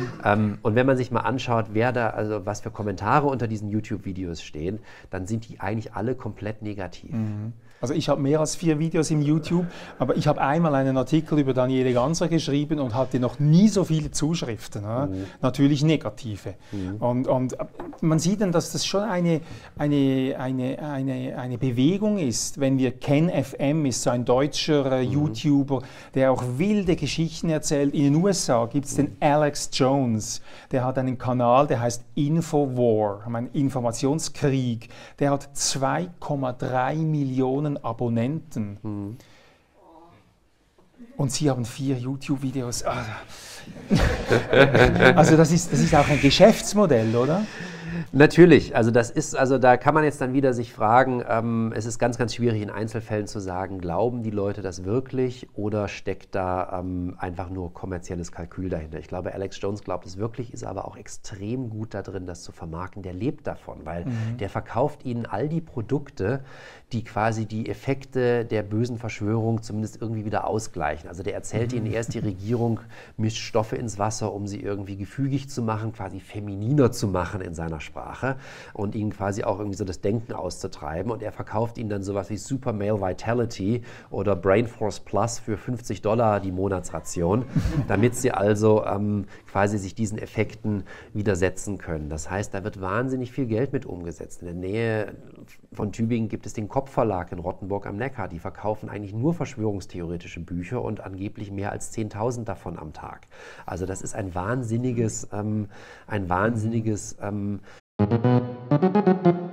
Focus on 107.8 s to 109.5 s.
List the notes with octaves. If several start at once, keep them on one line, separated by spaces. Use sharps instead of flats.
G#2
A#2
B2
D3
F#3
G#3
F#3
F3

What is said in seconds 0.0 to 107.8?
Ähm, und wenn man sich mal anschaut, wer da, also was für Kommentare unter diesen YouTube-Videos stehen, dann sind die eigentlich alle komplett negativ. Mhm. Also ich habe mehr als vier Videos im YouTube, aber ich habe einmal einen Artikel über Daniele Ganser geschrieben und hatte noch nie so viele Zuschriften, mhm. natürlich negative. Mhm. Und, und, man sieht dann, dass das schon eine, eine, eine, eine, eine Bewegung ist, wenn wir Ken FM ist, so ein deutscher äh, mhm. YouTuber, der auch wilde Geschichten erzählt. In den USA gibt es den Alex Jones, der hat einen Kanal, der heißt Infowar, ein Informationskrieg. Der hat 2,3 Millionen Millionen Abonnenten. Mhm. Und Sie haben vier YouTube-Videos. Ah. Also das ist, das ist auch ein Geschäftsmodell, oder? Natürlich, also das ist, also da kann man jetzt dann wieder sich fragen, ähm, es ist ganz, ganz schwierig in Einzelfällen zu sagen, glauben die Leute das wirklich oder steckt da ähm, einfach nur kommerzielles Kalkül dahinter? Ich glaube, Alex Jones glaubt es wirklich, ist aber auch extrem gut da drin, das zu vermarkten. Der lebt davon, weil mhm. der verkauft ihnen all die Produkte, die quasi die Effekte der bösen Verschwörung zumindest irgendwie wieder ausgleichen. Also der erzählt mhm. ihnen erst, die Regierung mischt Stoffe ins Wasser, um sie irgendwie gefügig zu machen, quasi femininer zu machen in seiner Sprache und ihnen quasi auch irgendwie so das Denken auszutreiben. Und er verkauft ihnen dann sowas wie Super Male Vitality oder Brain Force Plus für 50 Dollar die Monatsration, damit sie also ähm, quasi sich diesen Effekten widersetzen können. Das heißt, da wird wahnsinnig viel Geld mit umgesetzt. In der Nähe von Tübingen gibt es den Kopfverlag in Rottenburg am Neckar. Die verkaufen eigentlich nur verschwörungstheoretische Bücher und angeblich mehr als 10.000 davon am Tag. Also das ist ein wahnsinniges, ähm, ein wahnsinniges ähm,